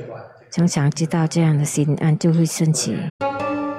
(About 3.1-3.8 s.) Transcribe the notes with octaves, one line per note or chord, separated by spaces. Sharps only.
C#4
D4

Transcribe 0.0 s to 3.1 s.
常常知道这样的心安就会升起。